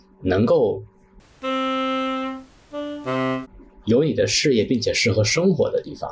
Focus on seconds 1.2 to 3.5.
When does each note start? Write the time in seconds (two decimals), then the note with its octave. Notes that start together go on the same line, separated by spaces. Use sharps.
1.44 C4
2.73 D4
3.06 C3